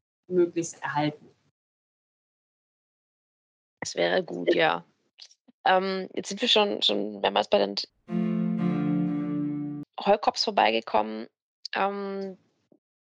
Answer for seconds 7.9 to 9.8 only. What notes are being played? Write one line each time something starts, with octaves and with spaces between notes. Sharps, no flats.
F3 A3
D3 F3
D3